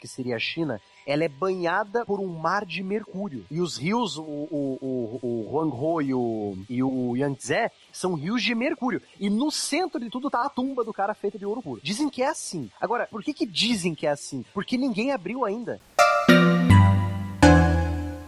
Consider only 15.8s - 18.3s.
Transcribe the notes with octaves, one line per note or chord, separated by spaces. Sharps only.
D5 D#5 F5 D6 E6
F3 B3 D5 D6 F6 A#6
G2 B5
E2 E3 D4 C5 F#5 G#5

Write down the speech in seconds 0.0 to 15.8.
que seria a China, ela é banhada por um mar de mercúrio. E os rios, o, o, o, o Huanghe e o, e o Yangtze, são rios de mercúrio. E no centro de tudo tá a tumba do cara feita de ouro puro. Dizem que é assim. Agora, por que que dizem que é assim? Porque ninguém abriu ainda.